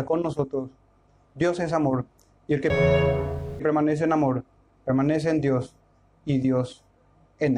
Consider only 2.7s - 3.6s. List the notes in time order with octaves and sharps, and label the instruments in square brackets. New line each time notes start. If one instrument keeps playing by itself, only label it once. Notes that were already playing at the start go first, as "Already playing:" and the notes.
Already playing: [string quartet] E2 C#3 E3 C#5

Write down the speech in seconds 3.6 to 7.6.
permanece en amor, permanece en Dios, y Dios en